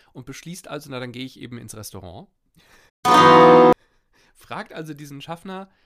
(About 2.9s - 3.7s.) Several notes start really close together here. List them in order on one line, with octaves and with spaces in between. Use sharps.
B3 F#3 F4 D#4 E3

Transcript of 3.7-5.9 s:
Fragt also diesen Schaffner,